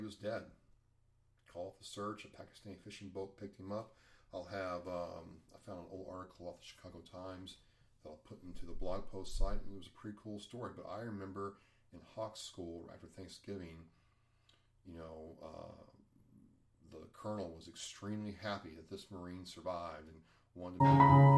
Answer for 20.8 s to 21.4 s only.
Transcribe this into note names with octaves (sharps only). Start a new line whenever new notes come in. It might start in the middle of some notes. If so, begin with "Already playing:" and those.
Already playing: C#3 A#5
C#3
B5
C#3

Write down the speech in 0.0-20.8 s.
was dead. Called the search. A Pakistani fishing boat picked him up. I'll have, um, I found an old article off the Chicago Times that I'll put into the blog post site, and it was a pretty cool story. But I remember in Hawk School after Thanksgiving, you know, uh, the colonel was extremely happy that this Marine survived and wanted to